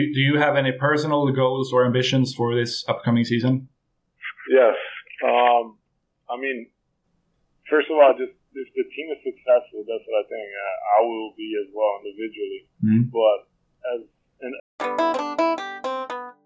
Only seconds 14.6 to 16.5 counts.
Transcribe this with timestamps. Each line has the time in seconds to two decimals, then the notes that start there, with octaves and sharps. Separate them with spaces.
14.80 D3 G3 B3
14.98 E4
15.14 C4
15.19 D4
15.38 E4
15.58 G4
15.84 C4
16.10 B3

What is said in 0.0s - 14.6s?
you, do you have any personal goals or ambitions for this upcoming season? Yes. Um, I mean, first of all, just if the team is successful, that's what I think. Uh, I will be as well individually. Mhm. But as an